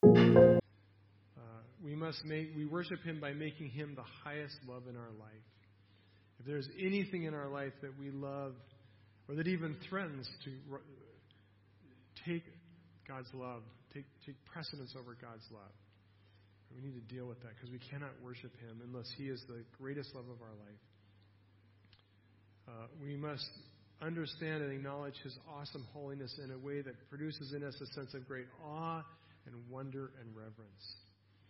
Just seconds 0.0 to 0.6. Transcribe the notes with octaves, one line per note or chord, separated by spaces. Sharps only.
A#2 F3 G#4
C5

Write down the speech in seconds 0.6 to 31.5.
Uh, we must make we worship Him by making Him the highest love in our life. If there's anything in our life that we love or that even threatens to take God's love, take, take precedence over God's love. We need to deal with that because we cannot worship Him unless He is the greatest love of our life. Uh, we must understand and acknowledge His awesome holiness in a way that produces in us a sense of great awe and wonder and reverence.